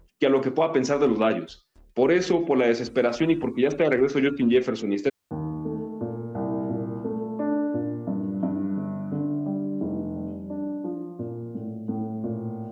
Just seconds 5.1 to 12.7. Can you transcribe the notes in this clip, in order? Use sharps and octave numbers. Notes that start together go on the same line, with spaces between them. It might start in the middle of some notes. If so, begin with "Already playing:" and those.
D#2
A3
A#2
C2
A#2
A3
D4
A#2
G2
G2
G1
D3
G3
F1
G3
D4
F3
A#2
A2
A2
A#2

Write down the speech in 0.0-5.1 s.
que a lo que pueda pensar de los Lions. Por eso, por la desesperación y porque ya está de regreso Justin Jefferson y está